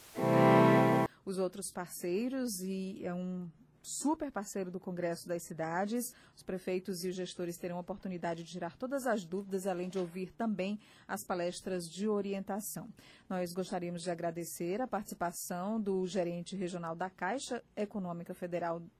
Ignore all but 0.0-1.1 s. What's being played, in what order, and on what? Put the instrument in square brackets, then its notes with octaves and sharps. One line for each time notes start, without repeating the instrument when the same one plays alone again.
[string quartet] C3 E3 G3 A3 C4